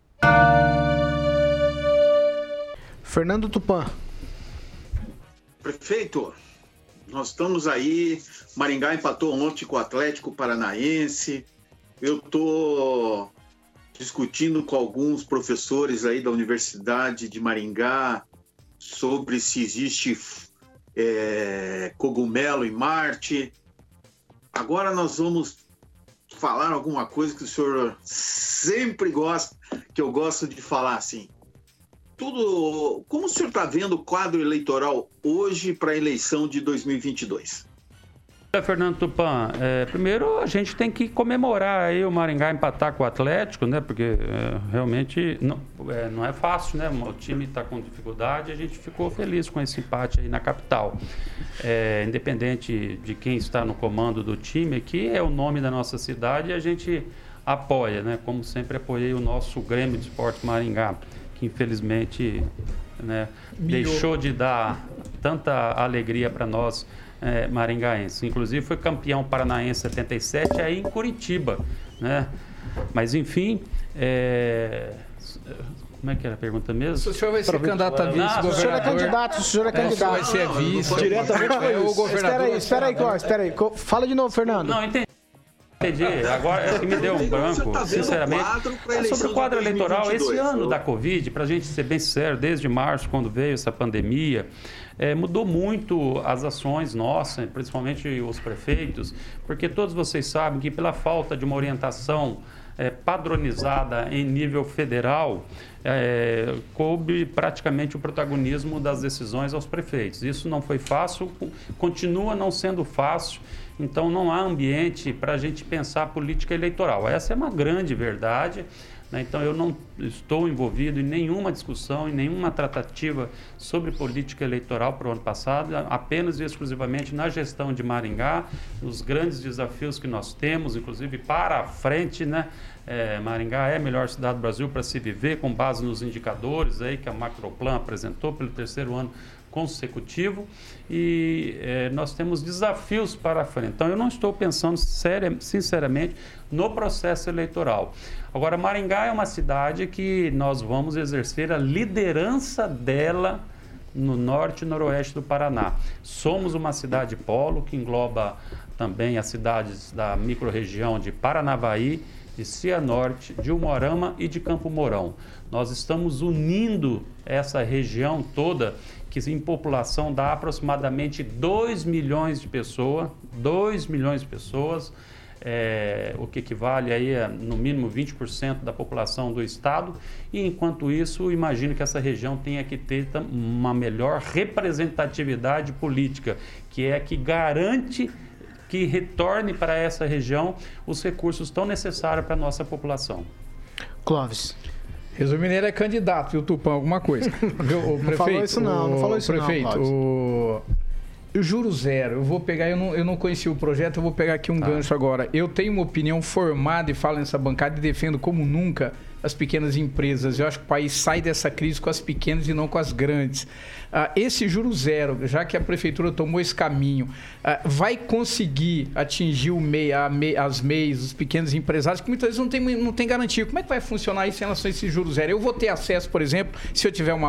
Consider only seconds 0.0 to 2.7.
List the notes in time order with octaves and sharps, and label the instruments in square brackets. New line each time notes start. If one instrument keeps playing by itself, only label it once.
[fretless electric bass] C#2 D#3 [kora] A#3 D4 [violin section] D5 [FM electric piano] F#6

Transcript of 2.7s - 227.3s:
Fernando Tupan. Prefeito, nós estamos aí. Maringá empatou ontem com o Atlético Paranaense. Eu estou discutindo com alguns professores aí da Universidade de Maringá sobre se existe é, cogumelo em Marte. Agora nós vamos falar alguma coisa que o senhor sempre gosta, que eu gosto de falar assim. Tudo. Como o senhor está vendo o quadro eleitoral hoje para a eleição de 2022? Fernando Tupan, é, primeiro a gente tem que comemorar aí o Maringá empatar com o Atlético, né? Porque é, realmente não é, não é fácil, né? O time está com dificuldade, a gente ficou feliz com esse empate aí na capital. É, independente de quem está no comando do time, aqui é o nome da nossa cidade e a gente apoia, né? Como sempre apoiei o nosso Grêmio de Esporte Maringá, que infelizmente né, deixou de dar tanta alegria para nós é, maringaenses. Inclusive foi campeão paranaense 77 aí em Curitiba, né? Mas enfim, é... como é que era a pergunta mesmo? Se o senhor vai ser candidato a vice-governador. Se o senhor é candidato, se o senhor é candidato. vai ser vice. Diretamente é o governador. Espera aí, espera aí, espera aí. Fala de novo, Fernando. Não, entendi. Entendi. Agora é que me deu um branco, tá sinceramente. É sobre o quadro eleitoral, esse 2022, ano da Covid, para a gente ser bem sincero, desde março, quando veio essa pandemia, é, mudou muito as ações nossas, principalmente os prefeitos, porque todos vocês sabem que pela falta de uma orientação é, padronizada em nível federal, é, coube praticamente o protagonismo das decisões aos prefeitos. Isso não foi fácil, co- continua não sendo fácil, então não há ambiente para a gente pensar política eleitoral. Essa é uma grande verdade. né? Então eu não estou envolvido em nenhuma discussão, em nenhuma tratativa sobre política eleitoral para o ano passado, apenas e exclusivamente na gestão de Maringá, nos grandes desafios que nós temos, inclusive para a frente, né? É, Maringá é a melhor cidade do Brasil para se viver, com base nos indicadores aí que a Macroplan apresentou pelo terceiro ano consecutivo e eh, nós temos desafios para a frente. Então eu não estou pensando séria, sinceramente no processo eleitoral. Agora Maringá é uma cidade que nós vamos exercer a liderança dela no norte e noroeste do Paraná. Somos uma cidade polo que engloba também as cidades da microrregião de Paranavaí, de Cianorte, de Umorama e de Campo Mourão. Nós estamos unindo essa região toda, que em população dá aproximadamente 2 milhões de pessoas, 2 milhões de pessoas, é, o que equivale aí a no mínimo 20% da população do estado. E enquanto isso, imagino que essa região tenha que ter uma melhor representatividade política, que é a que garante que retorne para essa região os recursos tão necessários para a nossa população. Clóvis. Resumindo, ele é candidato, viu, Tupã, alguma coisa. O prefeito, falou isso não, não o falou isso não, prefeito, o... Juro zero, eu vou pegar, eu não, eu não conheci o projeto, eu vou pegar aqui um gancho agora. Eu tenho uma opinião formada e falo nessa bancada e defendo como nunca as pequenas empresas. Eu acho que o país sai dessa crise com as pequenas e não com as grandes. Ah, esse juro zero, já que a prefeitura tomou esse caminho, ah, vai conseguir atingir o MEI, a MEI, as MEIs, os pequenos empresários, que muitas vezes não tem, não tem garantia. Como é que vai funcionar isso em relação a esse juro zero? Eu vou ter acesso, por exemplo, se eu tiver uma